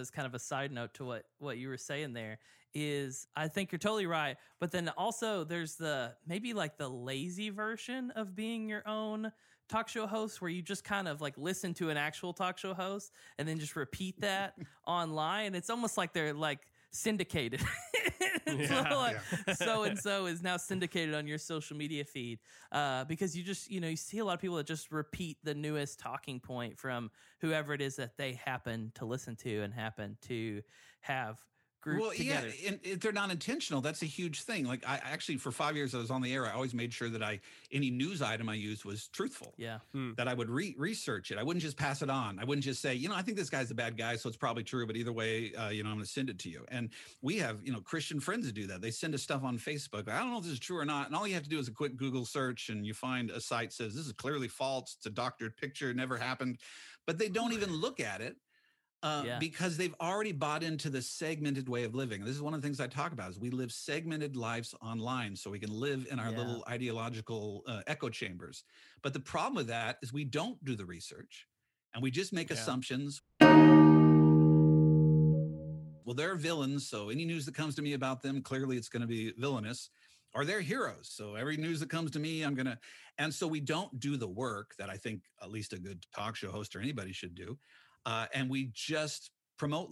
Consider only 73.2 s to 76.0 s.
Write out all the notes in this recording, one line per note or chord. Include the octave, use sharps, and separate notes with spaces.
D#2 D#4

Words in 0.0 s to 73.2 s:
as kind of a side note to what what you were saying there, is I think you're totally right. But then also there's the maybe like the lazy version of being your own talk show host where you just kind of like listen to an actual talk show host and then just repeat that online. It's almost like they're like syndicated. so and so is now syndicated on your social media feed uh, because you just you know you see a lot of people that just repeat the newest talking point from whoever it is that they happen to listen to and happen to have group well, together. yeah, and if they're not intentional, that's a huge thing. Like I actually, for five years I was on the air, I always made sure that I any news item I used was truthful. Yeah, hmm. that I would re- research it. I wouldn't just pass it on. I wouldn't just say, you know, I think this guy's a bad guy, so it's probably true. But either way, uh, you know, I'm going to send it to you. And we have, you know, Christian friends that do that. They send us stuff on Facebook. I don't know if this is true or not. And all you have to do is a quick Google search, and you find a site says this is clearly false. It's a doctored picture. It never happened. But they don't even look at it uh, yeah. because they've already bought into the segmented way of living. This is one of the things I talk about: is we live segmented lives online, so we can live in our yeah. little ideological uh, echo chambers. But the problem with that is we don't do the research, and we just make yeah. assumptions.